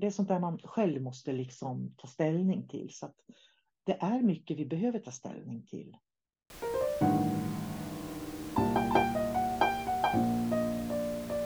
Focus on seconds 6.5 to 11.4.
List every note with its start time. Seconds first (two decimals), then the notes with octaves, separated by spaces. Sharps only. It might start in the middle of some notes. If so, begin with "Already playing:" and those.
6.62 A#4
6.74 C5
6.81 D5
7.01 A1 G2 D#3 F#5
8.56 C2 A#2 A5
8.76 G5
8.91 A5
8.95 G5
9.15 D#5
9.34 F#5
9.61 G5
9.87 F#5
10.04 G5
10.13 A#1 A#2 F#5
10.51 D#5
10.90 D5
11.30 D5